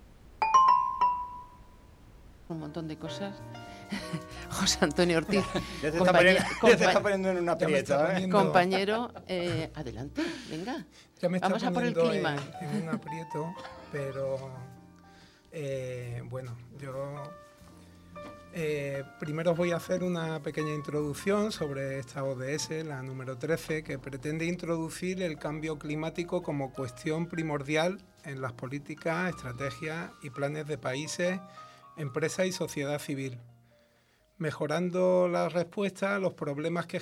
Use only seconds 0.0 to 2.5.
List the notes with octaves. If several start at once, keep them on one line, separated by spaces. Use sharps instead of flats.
A5
C6
B5
B5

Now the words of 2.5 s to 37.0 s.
un montón de cosas. José Antonio Ortiz, Ya te está poniendo- ya te está compa- poniendo en un Ya me aprieto, está ¿eh? compañero, eh, adelante, venga. Ya me está Vamos a por el clima. En, en un aprieto, pero eh, bueno, yo eh, primero os voy a hacer una pequeña introducción sobre esta ODS, la número 13, que pretende introducir el cambio climático como cuestión primordial en las políticas, estrategias y planes de países, empresas y sociedad civil mejorando la respuesta a los problemas que